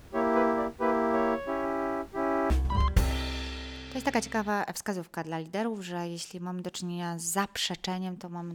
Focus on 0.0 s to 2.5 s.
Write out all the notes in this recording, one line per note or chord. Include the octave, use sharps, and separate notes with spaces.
A#3 E4 G4 C#5
B4
D5
A#3 E4 G4 B4
C#5
C#4 E4 G4
C#4 E4 G4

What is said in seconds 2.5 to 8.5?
Jest taka ciekawa wskazówka dla liderów, że jeśli mamy do czynienia z zaprzeczeniem, to mamy